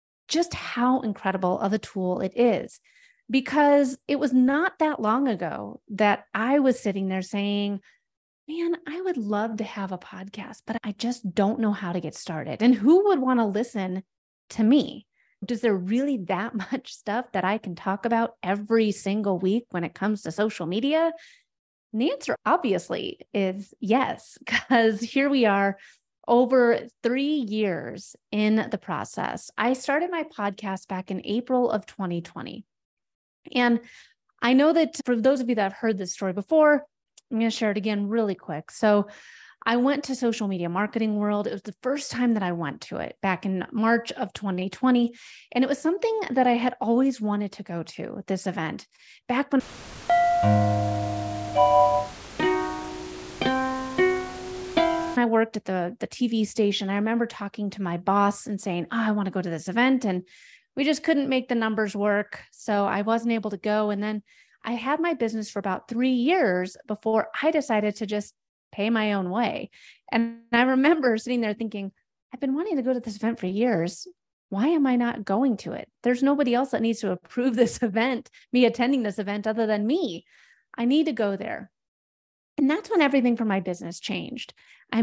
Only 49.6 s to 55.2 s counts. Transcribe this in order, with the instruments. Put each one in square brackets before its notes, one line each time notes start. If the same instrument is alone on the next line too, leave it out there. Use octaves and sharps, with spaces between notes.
[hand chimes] F5
[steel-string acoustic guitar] G#2
[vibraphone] D5 F#5 B5
[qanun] D#4 F#4
C4 G5
F#4
E4 F5 G5 B5